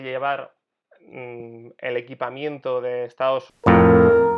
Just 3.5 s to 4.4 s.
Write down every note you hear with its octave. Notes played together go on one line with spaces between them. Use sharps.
F2 A2 A#4